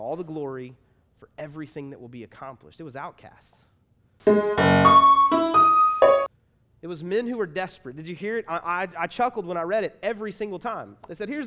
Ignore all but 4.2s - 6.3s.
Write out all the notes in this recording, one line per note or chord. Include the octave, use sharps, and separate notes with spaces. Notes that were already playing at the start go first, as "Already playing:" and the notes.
G#3
F#1
C#6
E4
D#6
C#5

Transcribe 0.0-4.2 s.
all the glory for everything that will be accomplished. It was outcasts.